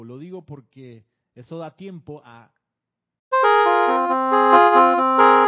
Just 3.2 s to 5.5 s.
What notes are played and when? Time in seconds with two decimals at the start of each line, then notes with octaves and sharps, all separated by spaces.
3.32 C5
3.43 G#4 A#4
3.66 F4
3.88 C4
4.09 C4
4.32 G#4
4.52 F4
4.75 C4
4.97 C4
5.18 G#4 A#4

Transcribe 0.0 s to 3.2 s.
Lo digo porque eso da tiempo a